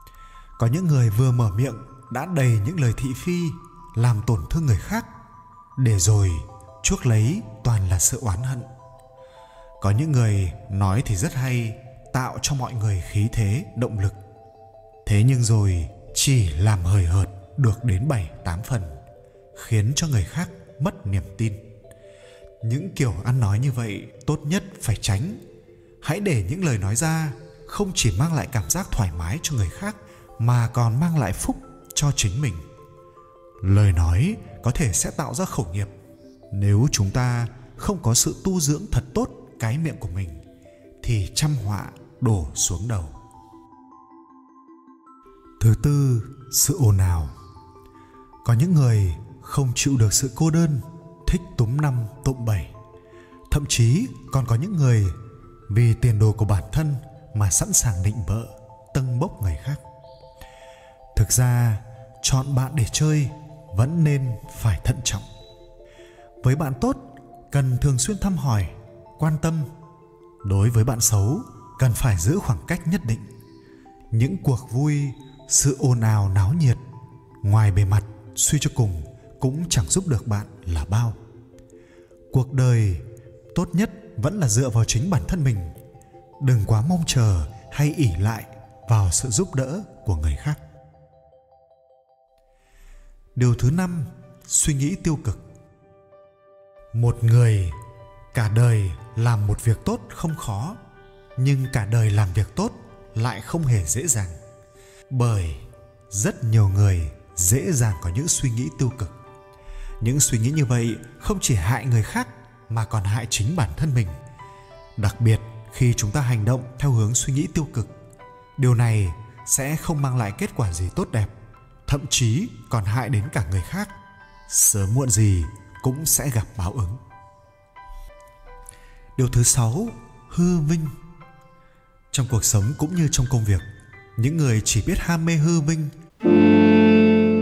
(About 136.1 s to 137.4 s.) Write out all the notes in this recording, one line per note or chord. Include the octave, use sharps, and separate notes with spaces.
G2 F3 A3 D4 F4